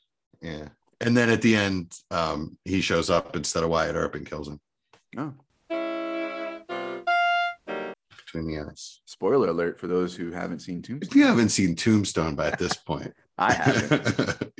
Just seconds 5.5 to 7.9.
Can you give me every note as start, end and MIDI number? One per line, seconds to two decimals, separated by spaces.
5.71 6.56 56
5.71 6.56 61
5.71 6.56 64
6.70 6.98 48
6.70 6.98 55
6.70 6.98 59
6.70 6.98 65
7.08 7.49 77
7.68 7.91 50
7.68 7.91 54
7.68 7.91 55
7.68 7.91 58
7.68 7.91 63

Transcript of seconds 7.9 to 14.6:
between the eyes. spoiler alert for those who haven't seen If Tombstone. you haven't seen Tombstone by at this point, I haven't.